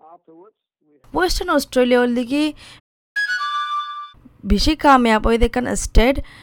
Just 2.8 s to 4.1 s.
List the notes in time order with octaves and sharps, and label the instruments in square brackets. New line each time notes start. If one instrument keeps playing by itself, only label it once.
[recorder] G#6
F#6
D6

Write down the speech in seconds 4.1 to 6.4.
বেশি কামিয়াব ওই দেখান state